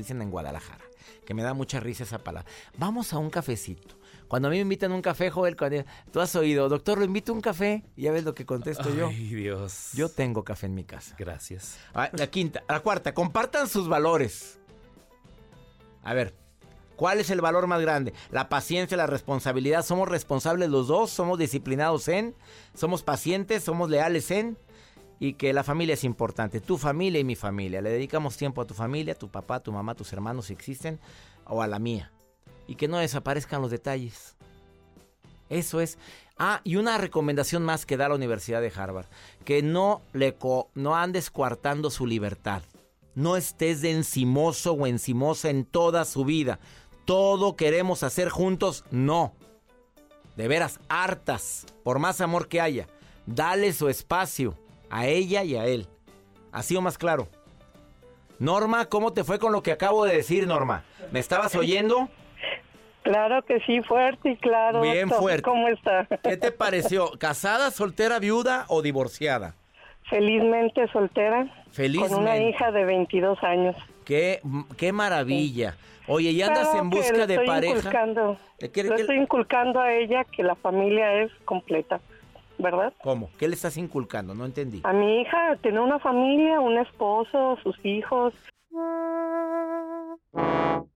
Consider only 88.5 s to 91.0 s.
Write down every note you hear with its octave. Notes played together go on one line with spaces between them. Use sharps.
E4
D2 C#3 E3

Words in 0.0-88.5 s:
dicen en Guadalajara, que me da mucha risa esa palabra. Vamos a un cafecito. Cuando a mí me invitan a un café, Joel, tú has oído, doctor, lo invito a un café, y ya ves lo que contesto yo. Ay, Dios. Yo tengo café en mi casa. Gracias. Ah, la quinta, la cuarta, compartan sus valores. A ver, ¿Cuál es el valor más grande? La paciencia, la responsabilidad. ¿Somos responsables los dos? ¿Somos disciplinados en? ¿Somos pacientes? ¿Somos leales en? Y que la familia es importante. Tu familia y mi familia. Le dedicamos tiempo a tu familia, a tu papá, a tu mamá, tus hermanos si existen, o a la mía. Y que no desaparezcan los detalles. Eso es. Ah, y una recomendación más que da la Universidad de Harvard. Que no, le no andes coartando su libertad. No estés de encimoso o encimosa en toda su vida todo queremos hacer juntos, no. De veras, hartas, por más amor que haya. Dale su espacio a ella y a él. Así o más claro. Norma, ¿cómo te fue con lo que acabo de decir, Norma? ¿Me estabas oyendo? Claro que sí, fuerte y claro. Bien fuerte. ¿Cómo está? ¿Qué te pareció? ¿Casada, soltera, viuda o divorciada? Felizmente soltera. Felizmente. Con una hija de 22 años. Qué, qué maravilla. Oye, ¿y andas en busca de pareja? Inculcando, le estoy inculcando a ella que la familia es completa, ¿verdad? ¿Cómo? ¿Qué le estás inculcando? No entendí. A mi hija, tener una familia, un esposo, sus hijos.